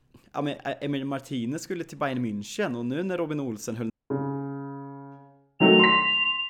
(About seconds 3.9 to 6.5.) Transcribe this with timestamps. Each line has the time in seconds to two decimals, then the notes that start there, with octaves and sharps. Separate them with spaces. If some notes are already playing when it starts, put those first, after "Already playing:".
4.10 C#3
5.60 D#3 F#3 A3 F7
5.79 C6 B6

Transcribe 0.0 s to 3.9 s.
ja, men eh, Emil Martinez skulle till Bayern München och nu när Robin Olsen höll